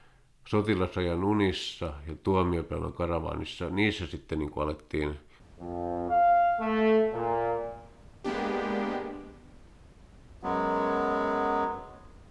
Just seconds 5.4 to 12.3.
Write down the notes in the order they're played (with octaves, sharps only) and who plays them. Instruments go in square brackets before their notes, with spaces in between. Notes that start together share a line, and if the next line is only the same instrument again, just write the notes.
[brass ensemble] F2
F5
A3
A#2
[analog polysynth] G#3 A#3 B3 D4 G4
[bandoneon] F#2 F#3 G#3 B3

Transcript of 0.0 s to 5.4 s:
sotilasajan unissa ja tuomiopäivän karavaanissa, niissä sitten niin kuin alettiin,